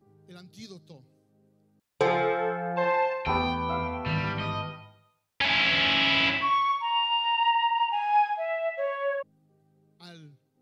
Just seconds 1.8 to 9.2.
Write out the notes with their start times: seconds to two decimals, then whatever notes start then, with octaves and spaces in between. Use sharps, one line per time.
2.01 F3 A4 F5 F#5 G#5
2.77 C5 A5
3.27 E2 A3 B3 G4 G5
3.69 E5 F5 B5
4.06 G#2 D#3 E3 G3
4.40 D#5
5.41 C#4 E4
6.42 C#6
6.81 A#5
7.92 G#5
8.38 E5
8.77 C#5